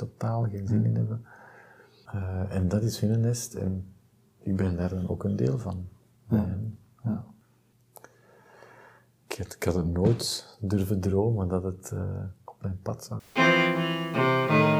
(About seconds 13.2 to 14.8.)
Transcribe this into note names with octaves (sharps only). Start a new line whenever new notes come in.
E3 F3 C4
E3
C3
A2 D#3